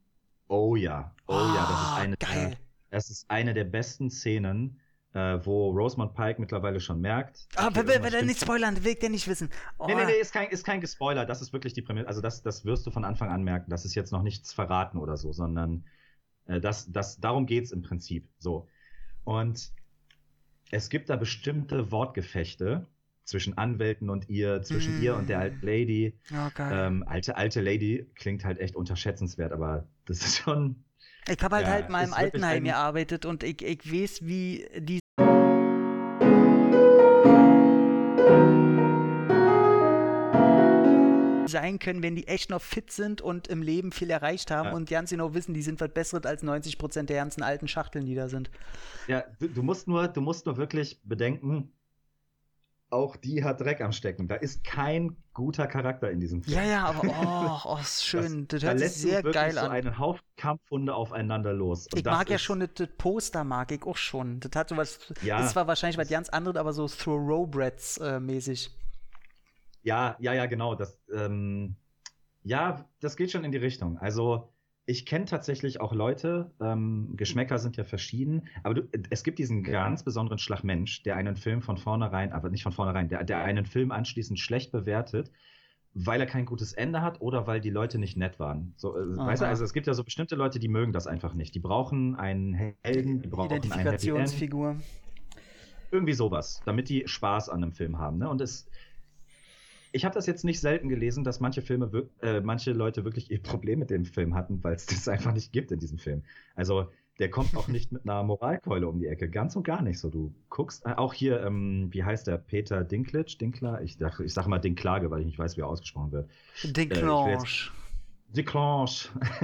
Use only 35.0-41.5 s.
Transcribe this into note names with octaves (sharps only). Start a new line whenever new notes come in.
C#3 F#3 A#3 C#5
C#3 E3 G#3 B3
B4
A#4
C#3 E3 A#3 C#4
B4
D#3 F#3 B3 A#4
A#4
A#2 A#3 F#4
G#4
G#4
D#4
C#3 E3 A#3 E4
F#4
C#4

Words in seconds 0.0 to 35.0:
Oh ja, oh, oh ja, das ist ah, eine, geil. Das ist eine der besten Szenen, äh, wo Rosamund Pike mittlerweile schon merkt. Ah, okay, will, will er nicht spoilern, will der nicht wissen. Oh. Nee, nee, nee, ist kein, ist kein Gespoiler, das ist wirklich die Prämisse, also das, das wirst du von Anfang an merken, das ist jetzt noch nichts verraten oder so, sondern äh, das, das, darum geht's im Prinzip, so. Und es gibt da bestimmte Wortgefechte zwischen Anwälten und ihr, zwischen mm. ihr und der alten Lady. Oh, geil. Ähm, alte, alte Lady klingt halt echt unterschätzenswert, aber das ist schon. Ich habe halt ja, halt mal im Altenheim gearbeitet und ich, ich weiß, wie die